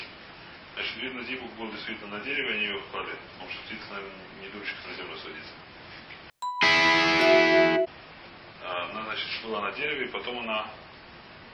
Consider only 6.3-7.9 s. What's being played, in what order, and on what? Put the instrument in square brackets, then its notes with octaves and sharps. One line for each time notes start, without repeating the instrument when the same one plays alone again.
[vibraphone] B5
[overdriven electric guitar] E4 G#4
[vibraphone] F#4 E5